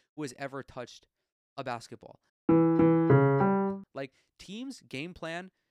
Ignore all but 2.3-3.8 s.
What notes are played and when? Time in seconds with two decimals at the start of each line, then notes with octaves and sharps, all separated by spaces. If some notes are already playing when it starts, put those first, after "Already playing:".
2.49 E3
2.79 E3
3.10 C#3
3.40 G3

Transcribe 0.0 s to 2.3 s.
who has ever touched a basketball.